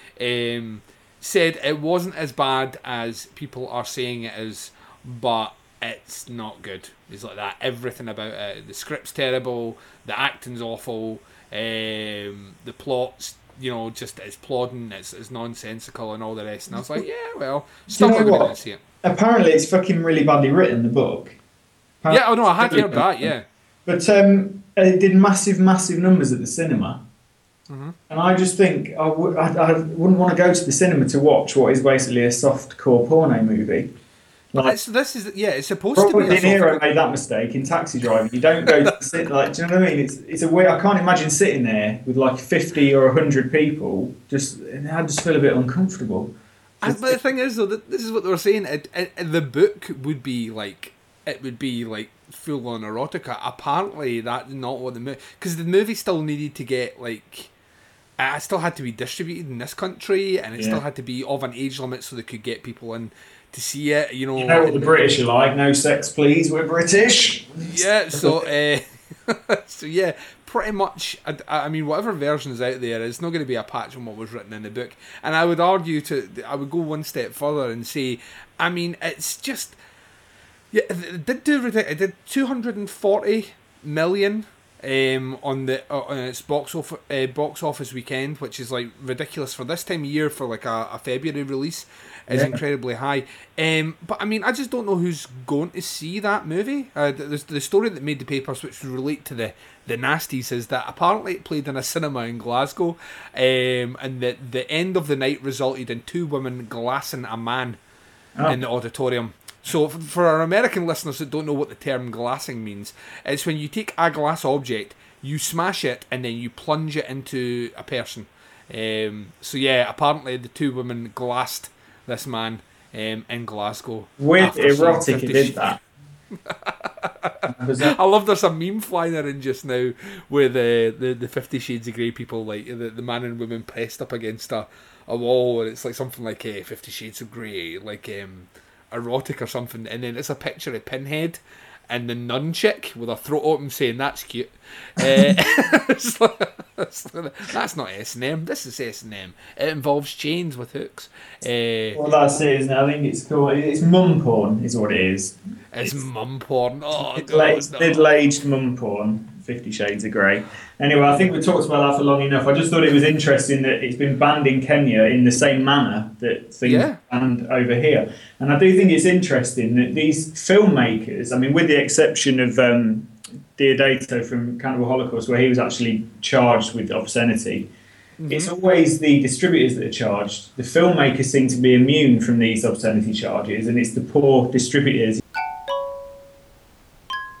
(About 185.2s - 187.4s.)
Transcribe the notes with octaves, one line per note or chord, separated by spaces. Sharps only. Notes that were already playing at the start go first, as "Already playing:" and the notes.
F#5 G5 A5 F#6
C#5 B5 C#6
C6 G#6